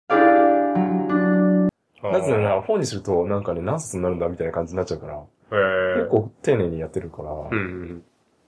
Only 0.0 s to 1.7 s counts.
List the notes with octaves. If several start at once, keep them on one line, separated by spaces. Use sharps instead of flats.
D4 E4 G4 G#4 D5 F5
F#3
D4